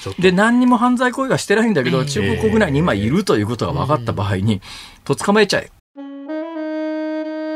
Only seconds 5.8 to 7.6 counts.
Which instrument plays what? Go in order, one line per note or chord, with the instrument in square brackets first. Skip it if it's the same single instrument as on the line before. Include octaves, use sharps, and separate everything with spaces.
[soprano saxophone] C#4
D#4
E4
D#4
D#4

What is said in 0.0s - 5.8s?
で何にも犯罪行為はしてないんだけど、中国国内に今いるということが分かった場合に、と捕まえちゃえ。